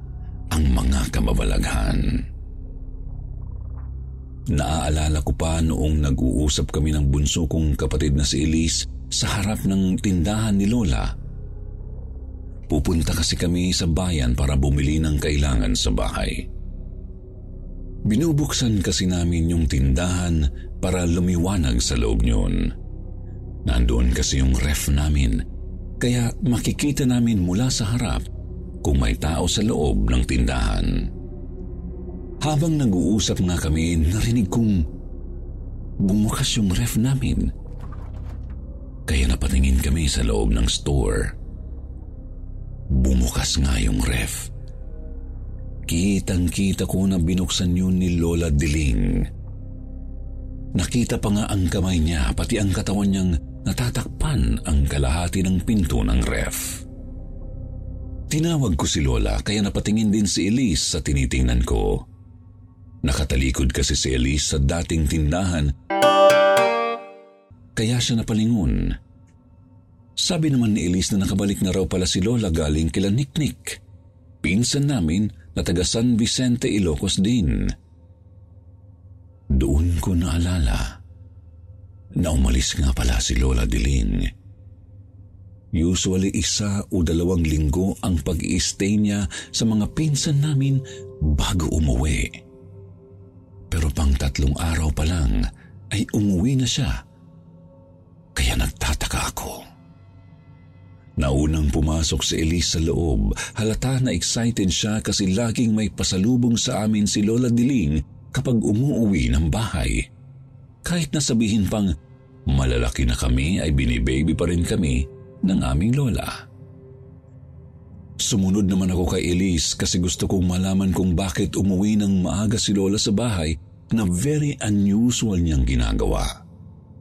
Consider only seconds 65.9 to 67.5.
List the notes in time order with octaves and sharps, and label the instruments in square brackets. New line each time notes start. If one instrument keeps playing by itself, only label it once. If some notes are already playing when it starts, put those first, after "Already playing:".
Already playing: [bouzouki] G3 [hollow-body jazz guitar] E4
[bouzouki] D4
G3
A#3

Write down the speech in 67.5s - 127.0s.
kaya siya napalingon. Sabi naman ni Elise na nakabalik na raw pala si Lola galing kila Niknik. Pinsan namin na taga San Vicente, Ilocos din. Doon ko naalala na umalis nga pala si Lola Diling Usually isa o dalawang linggo ang pag stay niya sa mga pinsan namin bago umuwi. Pero pang tatlong araw pa lang ay umuwi na siya. Kaya nagtataka ako. Naunang pumasok si Elise sa loob, halata na excited siya kasi laging may pasalubong sa amin si Lola Diling kapag umuuwi ng bahay. Kahit nasabihin pang malalaki na kami ay binibaby pa rin kami ng aming lola. Sumunod naman ako kay Elise kasi gusto kong malaman kung bakit umuwi ng maaga si Lola sa bahay na very unusual niyang ginagawa.